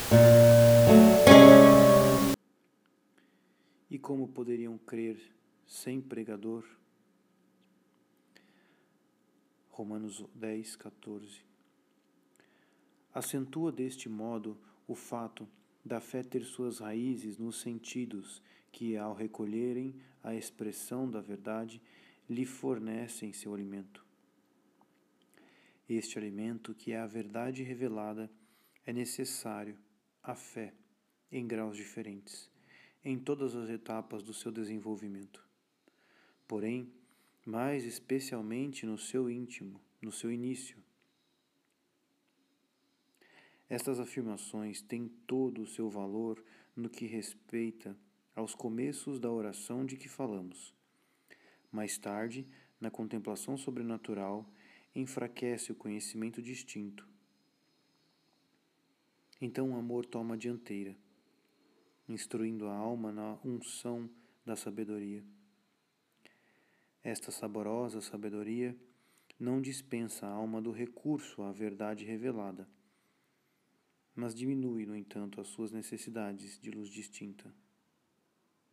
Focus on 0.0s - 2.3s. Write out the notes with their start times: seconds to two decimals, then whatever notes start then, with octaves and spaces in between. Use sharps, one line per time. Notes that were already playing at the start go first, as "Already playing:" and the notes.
0.11 A#2 D5
0.87 F#3 A3
1.27 C3 G3 G#3 C#4 G#4